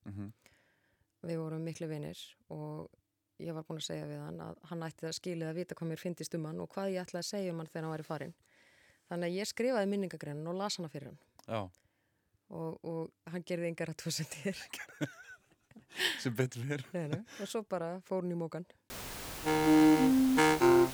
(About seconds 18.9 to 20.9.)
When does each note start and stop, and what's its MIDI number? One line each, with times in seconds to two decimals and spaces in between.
19.46 20.07 51
19.65 19.94 63
19.98 20.36 60
20.37 20.54 51
20.61 20.86 48
20.61 20.83 65